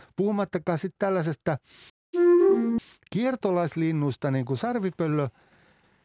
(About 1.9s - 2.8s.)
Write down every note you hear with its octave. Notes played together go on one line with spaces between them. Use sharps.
F4
G4
A#3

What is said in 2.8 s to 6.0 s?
kiertolaislinnusta, niin kuin sarvipöllö,